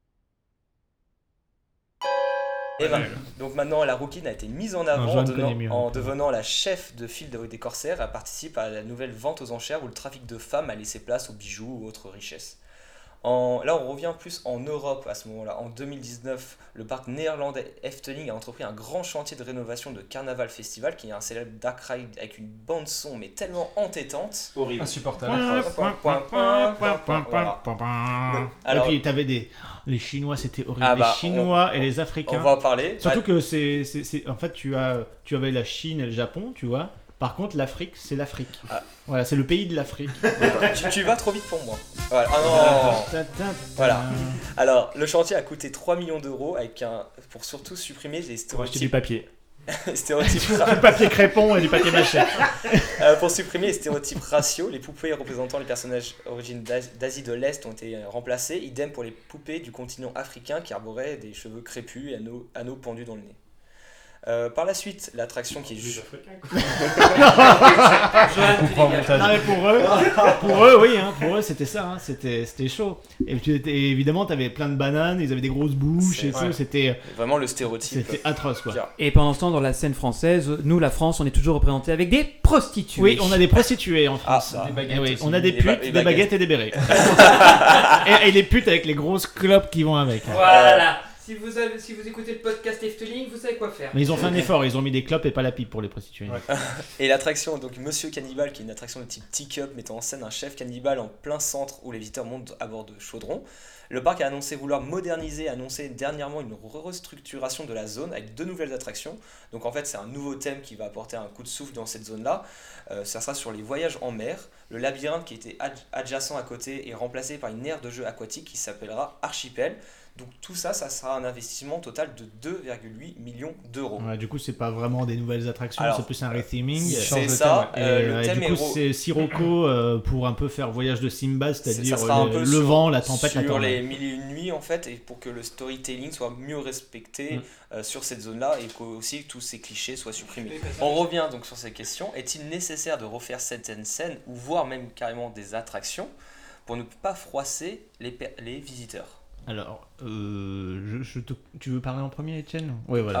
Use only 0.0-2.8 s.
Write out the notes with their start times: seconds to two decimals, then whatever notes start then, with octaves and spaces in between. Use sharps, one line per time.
2.02 C5 C#5 G#5 B5